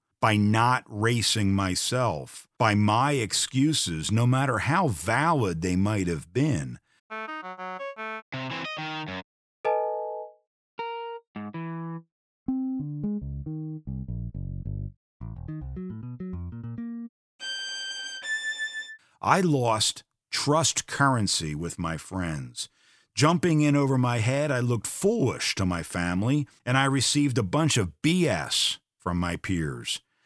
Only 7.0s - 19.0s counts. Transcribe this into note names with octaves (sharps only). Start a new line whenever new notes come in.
A3
D#4
F#3
F#3
C#5
A3
C3
E3 C4
D#5
D#3
F#2
A4 B4 D#5 G#5 A5
A#4
G#2
E3
C4
D3
G#3
C#2
D#3
C2
A#1
F#1
G1
A1
E1
D#3
C2
F#3
A2
B2
F#3
F2
A#2
A#2
A#3
G6
A6